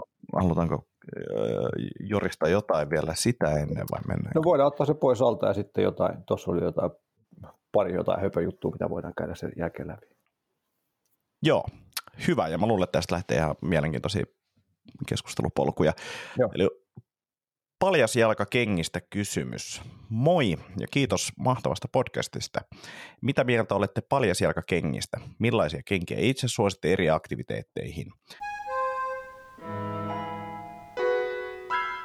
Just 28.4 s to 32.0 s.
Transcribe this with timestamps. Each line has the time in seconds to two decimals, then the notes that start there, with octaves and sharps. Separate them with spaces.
28.41 G#5
28.68 C5
29.59 G#2 E3
30.09 F5 G#5 B5
30.97 F#4 G#4 B4
31.70 B5 E6 F6 G6 G#6 C7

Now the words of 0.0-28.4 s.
halutaanko jorista jotain vielä sitä ennen vai mennään? No voidaan ottaa se pois alta ja sitten jotain, tuossa oli jotain, pari jotain höpöjuttua, mitä voidaan käydä sen jälkeen läpi. Joo, hyvä ja mä luulen, että tästä lähtee ihan mielenkiintoisia keskustelupolkuja. Joo. Eli Paljasjalkakengistä kysymys. Moi ja kiitos mahtavasta podcastista. Mitä mieltä olette paljasjalkakengistä? Millaisia kenkiä itse suositte eri aktiviteetteihin?